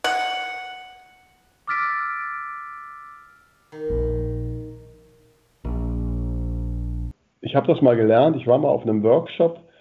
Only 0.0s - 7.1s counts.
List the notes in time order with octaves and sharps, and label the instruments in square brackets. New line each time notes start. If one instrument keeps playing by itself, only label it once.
[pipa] F#5
[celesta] D6 E6 F6 A6 B6 D7
[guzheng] D#3
[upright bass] A#1
[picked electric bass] A#1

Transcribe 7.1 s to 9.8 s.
Ich habe das mal gelernt, ich war mal auf einem Workshop,